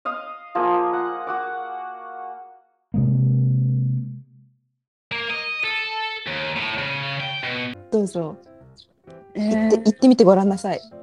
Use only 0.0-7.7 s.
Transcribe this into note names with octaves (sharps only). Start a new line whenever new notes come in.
D#5 F5 D#6
F3 A#3 G#4 G#5
F#5
F#4 F#5 D6
C3 G#3 A#3
A#3
D#5
A4
D#2
A2
C#3
G5
B2